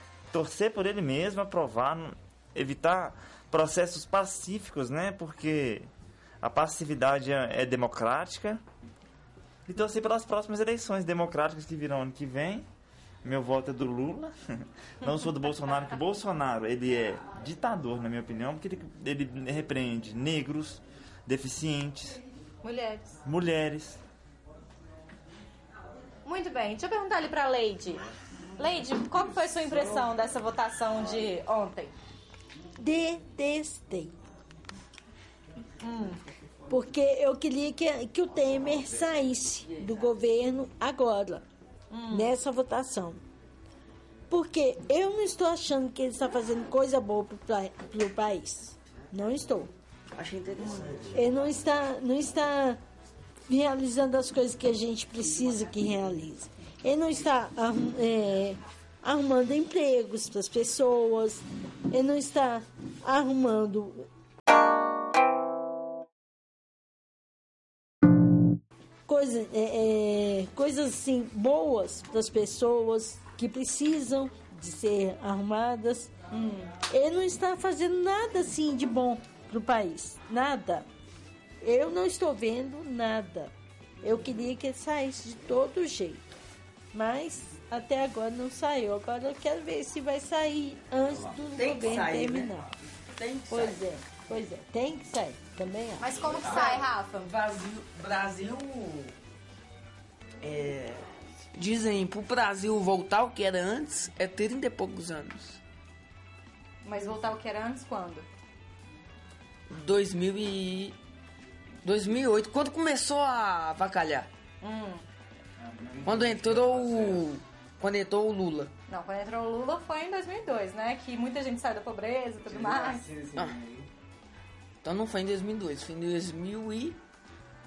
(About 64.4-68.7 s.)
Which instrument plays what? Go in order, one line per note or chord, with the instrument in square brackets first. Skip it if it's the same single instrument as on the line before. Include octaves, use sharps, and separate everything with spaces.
[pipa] G#3 A#3 D4 F#4
E3 C4
[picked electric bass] A1 B2 F3 D4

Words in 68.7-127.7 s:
coisa, é, é, coisas assim boas para as pessoas que precisam de ser arrumadas. Ele não está fazendo nada assim de bom para o país. Nada. Eu não estou vendo nada. Eu queria que ele saísse de todo jeito. Mas até agora não saiu. Agora eu quero ver se vai sair antes do Tem governo sair, né? terminar. Tem que Pois sair. é, pois é. Tem que sair. Também acho. Mas como que sai, Rafa? Brasil, Brasil é, dizem pro Brasil voltar ao que era antes é 30 e poucos anos. Mas voltar o que era antes quando? 2000 e 2008, quando começou a avacalhar. Hum. Quando entrou o quando entrou o Lula. Não, quando entrou o Lula foi em 2002, né? Que muita gente saiu da pobreza e tudo mais. Ah. Então não foi em 2002, foi em 2000 e